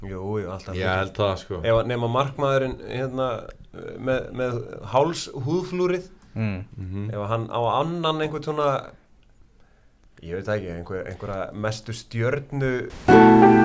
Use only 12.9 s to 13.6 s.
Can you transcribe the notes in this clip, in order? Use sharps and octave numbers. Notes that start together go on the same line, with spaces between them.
B2 A3 E4 F#4 A4
G4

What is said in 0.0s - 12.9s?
Jú, jú, alltaf. Ég held það sko. Ef að nema markmaðurinn hérna, með, með háls húðflúrið. Mm. ef hann á annan einhvern svona ég veit það ekki, einhver, einhverja mestu stjörnu